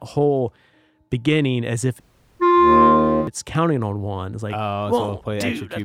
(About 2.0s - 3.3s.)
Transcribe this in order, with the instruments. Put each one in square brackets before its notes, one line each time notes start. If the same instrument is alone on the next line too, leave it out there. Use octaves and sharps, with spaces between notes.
[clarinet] F4
[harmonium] D#2